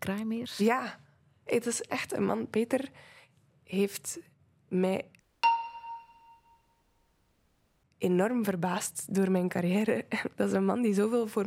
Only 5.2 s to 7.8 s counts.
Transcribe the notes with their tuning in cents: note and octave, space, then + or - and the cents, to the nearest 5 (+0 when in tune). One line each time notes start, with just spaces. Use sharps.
A#5 -15